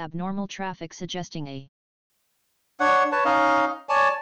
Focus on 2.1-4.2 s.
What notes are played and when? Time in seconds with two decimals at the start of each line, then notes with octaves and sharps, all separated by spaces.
2.80 D4 C#5 F#5
3.12 B4 C#5 A5
3.25 C#4 D#4 D#5 F5
3.89 C#5 D5 G#5 A5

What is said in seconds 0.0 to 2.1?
abnormal traffic suggesting a